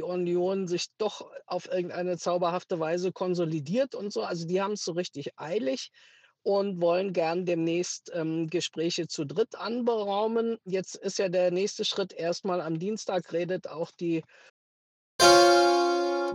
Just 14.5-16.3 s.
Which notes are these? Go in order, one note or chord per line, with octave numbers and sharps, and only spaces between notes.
C#4 F4 C5